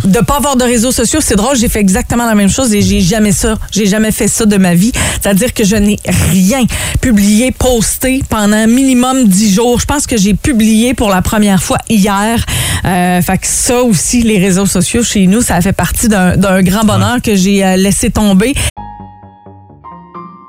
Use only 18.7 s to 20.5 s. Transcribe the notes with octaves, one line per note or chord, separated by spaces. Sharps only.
G#1 G#5 A#5
G2
G2
G2
D2
A#5 C6
F3
F3 C6 D6